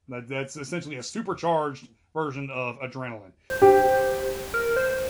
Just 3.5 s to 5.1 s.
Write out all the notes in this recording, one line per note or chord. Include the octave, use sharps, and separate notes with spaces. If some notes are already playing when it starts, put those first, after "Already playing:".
Already playing: C5
G4
A#4
C5